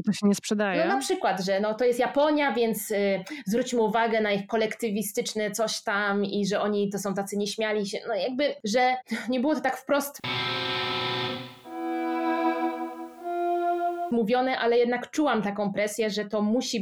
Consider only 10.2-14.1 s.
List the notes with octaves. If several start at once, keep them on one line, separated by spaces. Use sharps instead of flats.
B2 C4
B3 E4
F4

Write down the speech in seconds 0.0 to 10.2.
że to się nie sprzedaje? No na przykład, że no to jest Japonia, więc y, zwróćmy uwagę na ich kolektywistyczne coś tam i że oni to są tacy nieśmiali się, no jakby, że nie było to tak wprost